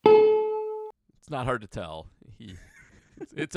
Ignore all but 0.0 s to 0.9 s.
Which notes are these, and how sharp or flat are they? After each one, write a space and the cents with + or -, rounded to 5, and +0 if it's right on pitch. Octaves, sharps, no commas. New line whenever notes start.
A4 -35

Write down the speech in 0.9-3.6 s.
it's not hard to tell. He it's, it's